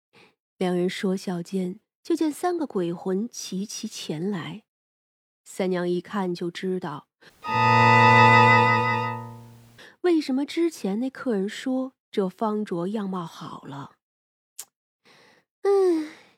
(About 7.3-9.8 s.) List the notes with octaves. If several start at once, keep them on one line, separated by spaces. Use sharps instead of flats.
A#2 B4 A5 A#5 D#6